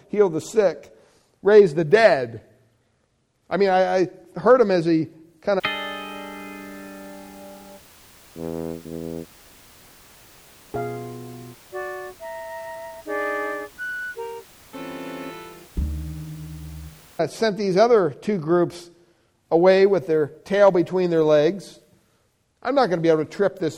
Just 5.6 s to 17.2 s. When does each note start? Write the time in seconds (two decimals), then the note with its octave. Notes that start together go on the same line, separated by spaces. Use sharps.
5.65 G3 D4 G#4 A4 D#5
8.36 E2
8.85 E2
10.74 B2 B3 F4 G#4 F5
11.72 F#4 D5
12.20 E5 A#5
13.05 D4 D#4 G#4 D5
13.79 F#6
14.16 G4 A#4
14.74 E3 G3 C4 C#4 F4 A4 B4
15.77 D2 D#3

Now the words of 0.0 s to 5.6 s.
heal the sick, raise the dead. I mean, I, I heard him as he kind